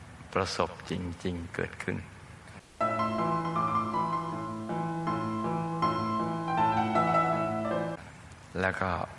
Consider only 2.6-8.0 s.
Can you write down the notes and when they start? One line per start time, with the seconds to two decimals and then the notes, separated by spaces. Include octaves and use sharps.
2.81 A2 E5
2.99 C6
3.18 E3 C6
3.45 C6
3.56 A2 D6
3.68 D6
3.75 C6
3.93 E3 B5
4.13 C6
4.32 A2
4.69 E3
5.07 A2 C6
5.44 E3
5.82 A2 C6
6.20 E3
6.48 G5
6.57 A2 A5
6.72 G5
6.77 F#5
6.95 E3 E5
7.07 F#5
7.14 E5
7.33 A2
7.65 D5
7.71 E3 C5